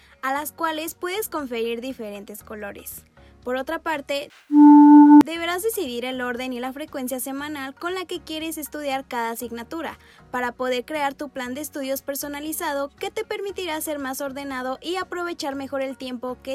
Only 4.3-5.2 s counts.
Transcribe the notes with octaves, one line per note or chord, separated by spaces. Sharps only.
D4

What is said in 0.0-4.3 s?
a las cuales puedes conferir diferentes colores. Por otra parte,